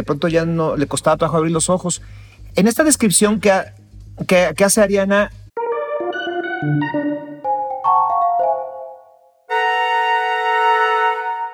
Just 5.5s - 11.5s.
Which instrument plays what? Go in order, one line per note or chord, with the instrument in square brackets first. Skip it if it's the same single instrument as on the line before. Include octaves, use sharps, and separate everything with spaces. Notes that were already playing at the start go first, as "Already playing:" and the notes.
[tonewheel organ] A#4
D5
F4
F#6
F4
F#5
D3
A#5
D4
[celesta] C5 G#5
G5
F#5 G5 A5 A#5 C#6
F5 F#5 C#6
F5
C5 E5 G#5
[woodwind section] A4 B4 F#5 A#5